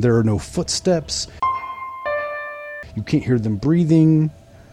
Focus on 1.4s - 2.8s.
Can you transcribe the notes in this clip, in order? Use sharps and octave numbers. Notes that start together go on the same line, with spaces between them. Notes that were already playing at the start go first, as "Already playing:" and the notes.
C6
D5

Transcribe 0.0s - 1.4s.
There are no footsteps.